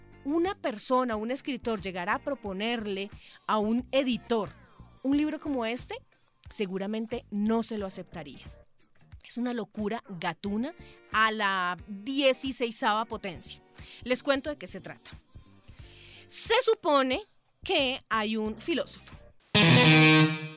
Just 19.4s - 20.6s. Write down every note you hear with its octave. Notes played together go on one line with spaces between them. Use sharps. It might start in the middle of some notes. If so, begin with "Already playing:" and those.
G#3
E3
B2
B3
D#3